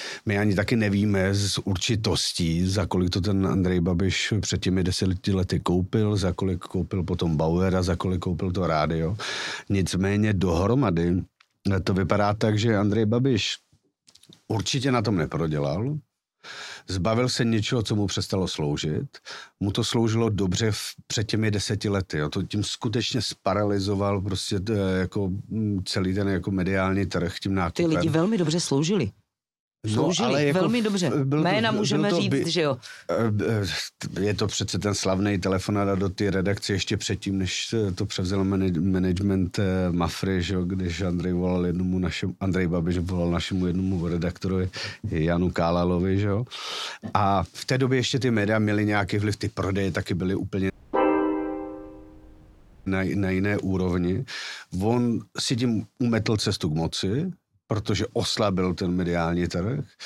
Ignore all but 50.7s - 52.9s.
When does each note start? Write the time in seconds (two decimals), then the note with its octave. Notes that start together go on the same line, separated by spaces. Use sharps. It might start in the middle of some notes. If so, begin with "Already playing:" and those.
50.93 D#4 G4 A4 B4 C5 B5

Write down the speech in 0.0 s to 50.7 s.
My ani taky nevíme z určitostí, za kolik to ten Andrej Babiš před těmi deseti lety koupil, za kolik koupil potom Bauer a za kolik koupil to rádio. Nicméně dohromady to vypadá tak, že Andrej Babiš určitě na tom neprodělal, Zbavil se něčeho, co mu přestalo sloužit. Mu to sloužilo dobře v, před těmi deseti lety. Jo. To tím skutečně sparalizoval prostě eh, jako mm, celý ten jako mediální trh tím nákupem. Ty lidi velmi dobře sloužili. Sloužili no, ale jako velmi dobře. Byl to, Jména můžeme to, říct, by, že jo. Eh, je to přece ten slavný telefonát do ty redakce ještě předtím, než to převzal management eh, Mafry, že jo, když Andrej volal jednomu našemu, Andrej Babiš volal našemu jednomu redaktorovi Janu Kálalovi, že jo. A v té době ještě ty média měly nějaký vliv, ty prodeje taky byly úplně